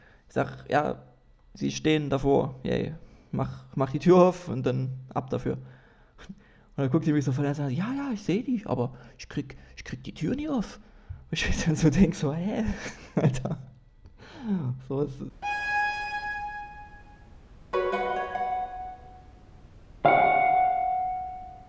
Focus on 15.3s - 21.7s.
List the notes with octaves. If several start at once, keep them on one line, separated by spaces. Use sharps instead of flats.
G#5
F#4 A#4 B4 C#5
B4 D#5 F#5 B5
C#5
F#5
F5 F#5